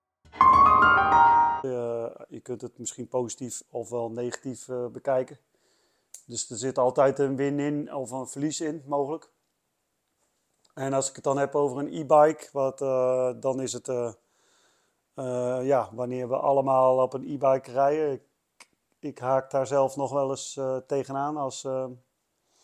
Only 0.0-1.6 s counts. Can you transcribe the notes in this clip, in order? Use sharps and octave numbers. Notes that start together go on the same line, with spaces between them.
C6
C#6
D#6
F6
G5
A#5